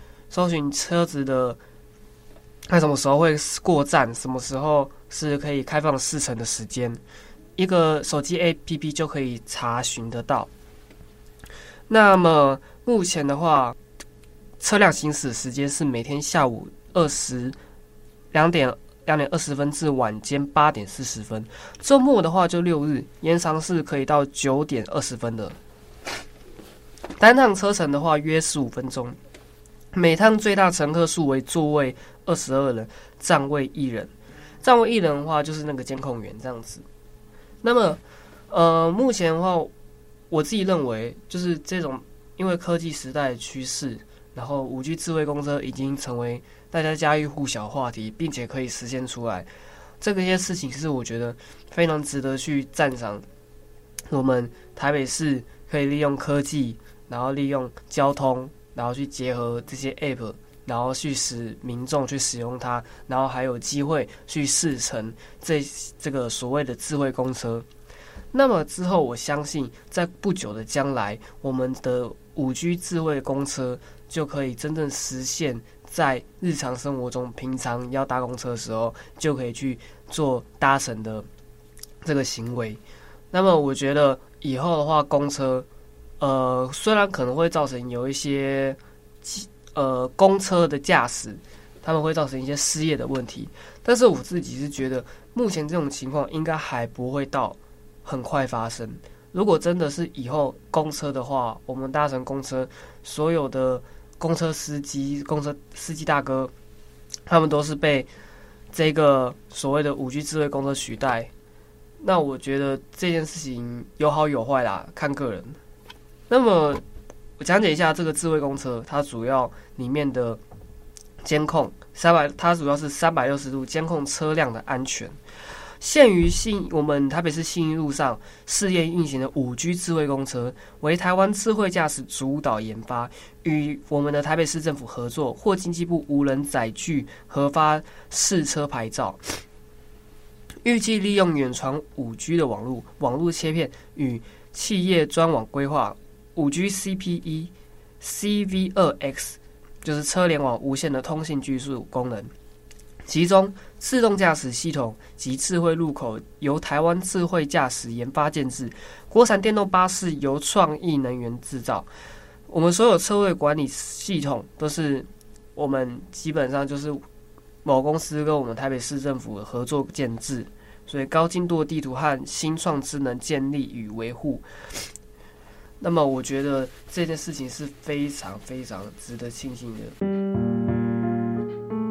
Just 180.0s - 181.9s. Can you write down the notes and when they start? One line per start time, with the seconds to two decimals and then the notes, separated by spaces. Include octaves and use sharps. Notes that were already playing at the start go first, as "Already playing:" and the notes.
180.01 G3
180.34 A#2
180.68 A#2
181.03 F4
181.36 G#4
181.70 A3